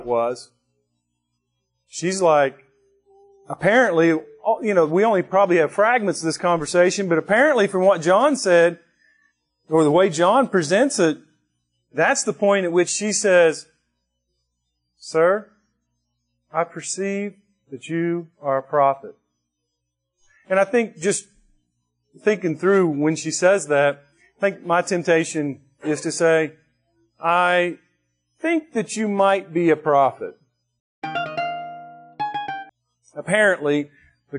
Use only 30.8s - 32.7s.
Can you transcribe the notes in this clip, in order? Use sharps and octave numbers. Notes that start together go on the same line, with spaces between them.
D#3 B3 G5
F5
D#5
F5
G#5
G#5
G5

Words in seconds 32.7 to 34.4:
Apparently, the